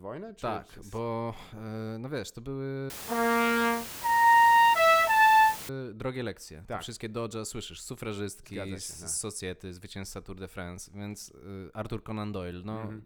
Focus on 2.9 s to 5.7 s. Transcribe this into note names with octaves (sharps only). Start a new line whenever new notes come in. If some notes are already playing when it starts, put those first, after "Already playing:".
A#3
A#5
E5
A5